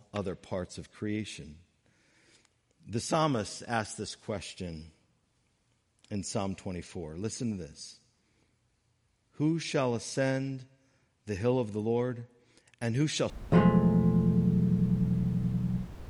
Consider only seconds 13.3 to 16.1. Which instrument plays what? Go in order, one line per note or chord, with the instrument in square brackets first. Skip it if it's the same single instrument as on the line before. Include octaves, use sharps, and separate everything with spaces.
[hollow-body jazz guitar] B1 E2 F3 F#3 G#3 A3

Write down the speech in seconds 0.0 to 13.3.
other parts of creation. The psalmist asked this question in Psalm 24. Listen to this. Who shall ascend the hill of the Lord? And who shall